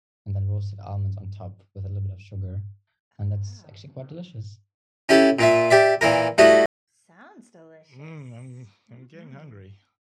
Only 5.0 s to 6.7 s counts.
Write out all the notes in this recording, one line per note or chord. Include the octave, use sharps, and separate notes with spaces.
C#4 E4 G4 A4
A#2 F4 E5
G4 D5 E5
A#2 E3 A#4
G3 A3 E4 F#4 D#5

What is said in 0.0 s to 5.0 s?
and then roasted almonds on top with a little bit of sugar, and that's wow. actually quite delicious.